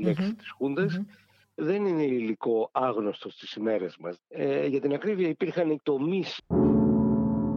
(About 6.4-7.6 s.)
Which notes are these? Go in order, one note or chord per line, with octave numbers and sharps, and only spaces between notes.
E1 D2 C#3 F#3 A3